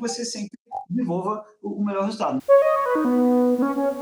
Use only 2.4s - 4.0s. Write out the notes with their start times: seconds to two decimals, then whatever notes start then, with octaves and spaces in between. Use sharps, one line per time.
2.48 C#5
2.62 D#5
2.76 C#5
2.86 B4
2.95 D#4
3.05 B3
3.58 B3
3.62 C#4
3.76 C#4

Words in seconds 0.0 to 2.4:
você sempre desenvolva o melhor resultado.